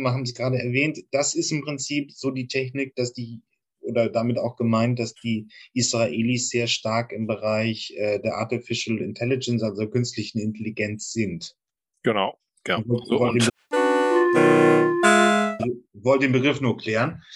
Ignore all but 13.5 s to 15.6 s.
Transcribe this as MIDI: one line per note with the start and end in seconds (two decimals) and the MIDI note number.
13.73 14.01 61
13.73 14.23 62
13.73 14.23 66
13.73 14.23 71
14.08 15.26 65
14.35 14.89 47
14.35 14.89 51
14.35 14.89 54
15.03 15.51 56
15.03 15.51 76
15.03 15.51 77